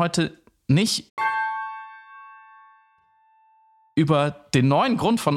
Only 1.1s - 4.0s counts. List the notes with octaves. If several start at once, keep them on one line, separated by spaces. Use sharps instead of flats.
A5 C#6 G6 C7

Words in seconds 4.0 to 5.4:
über den neuen Grund von